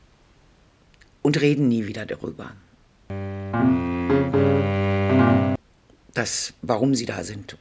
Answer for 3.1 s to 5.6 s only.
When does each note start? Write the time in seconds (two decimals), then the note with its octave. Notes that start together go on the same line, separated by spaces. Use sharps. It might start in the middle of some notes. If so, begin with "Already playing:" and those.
Already playing: G2
3.53 A#2
3.59 F2 C3
4.10 C#3
4.34 G2 C#3
5.09 C3
5.19 A#2
5.27 C3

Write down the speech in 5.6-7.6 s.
dass, warum sie da sind.